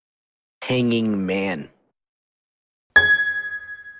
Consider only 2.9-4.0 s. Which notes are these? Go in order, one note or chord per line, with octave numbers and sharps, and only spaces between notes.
G#6